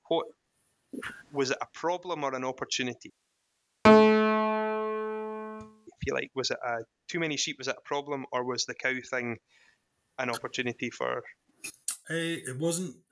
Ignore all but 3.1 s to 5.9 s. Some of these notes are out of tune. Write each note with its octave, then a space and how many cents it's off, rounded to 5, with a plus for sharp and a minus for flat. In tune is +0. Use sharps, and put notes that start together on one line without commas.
A3 -30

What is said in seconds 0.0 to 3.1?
What was it a problem or an opportunity?